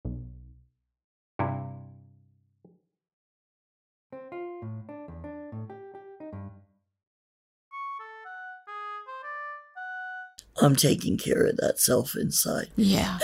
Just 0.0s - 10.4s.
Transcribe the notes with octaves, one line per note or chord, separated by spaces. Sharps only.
B1
G2 C3 E4
C4
F4
A2
D4
E2
D4
A2
G4
G4
D#4
G2
C#6
A4
F#5
G#4
C5
D5
F#5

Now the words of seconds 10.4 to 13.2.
I'm taking care of that self inside. Yeah.